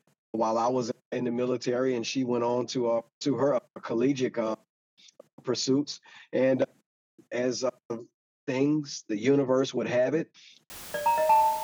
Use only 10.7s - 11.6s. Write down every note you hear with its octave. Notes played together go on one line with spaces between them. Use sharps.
D5
A#5
D#5
A5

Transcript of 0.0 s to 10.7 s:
while I was in the military and she went on to uh, to her collegiate uh, pursuits and as uh, things, the universe would have it,